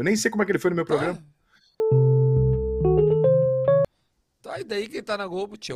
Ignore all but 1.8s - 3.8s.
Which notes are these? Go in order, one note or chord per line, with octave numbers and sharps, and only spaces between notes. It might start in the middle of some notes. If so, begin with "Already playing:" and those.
Already playing: A4
C3
C2
D#3 F#4
G#4
A4
C3 C5
D#3 C#5